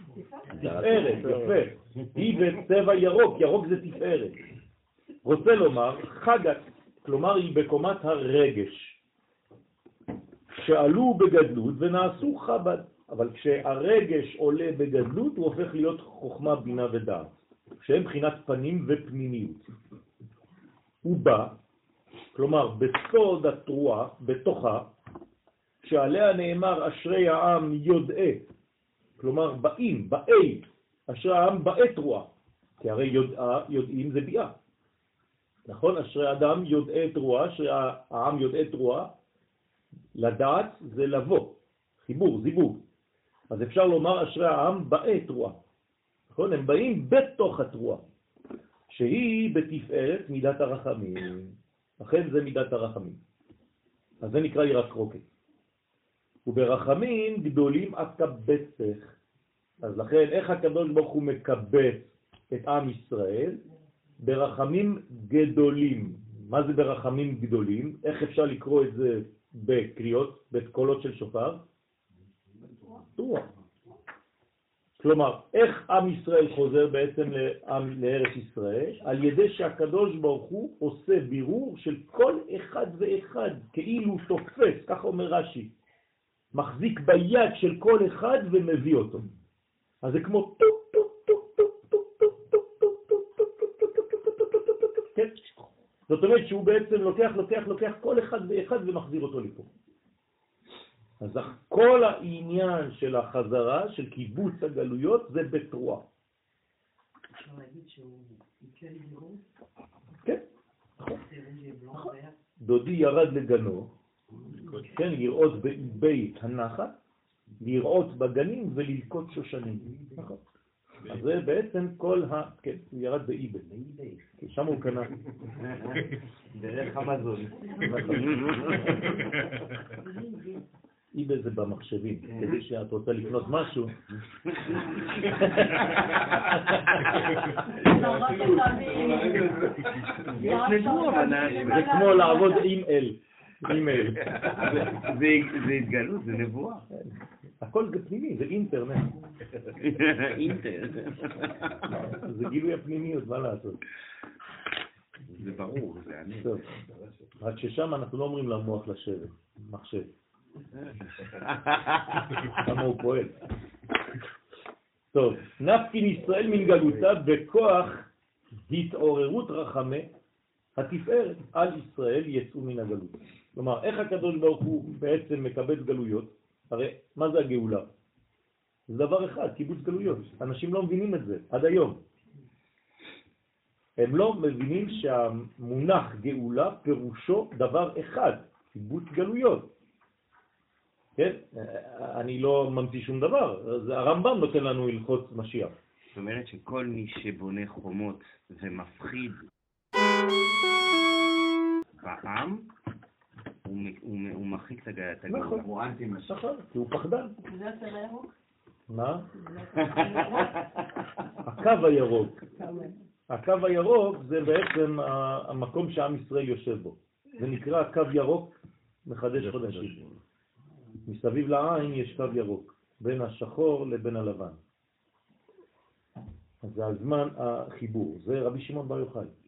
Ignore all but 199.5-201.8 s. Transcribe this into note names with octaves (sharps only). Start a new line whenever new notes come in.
G#3 G4 B4
C#6
F#4
E4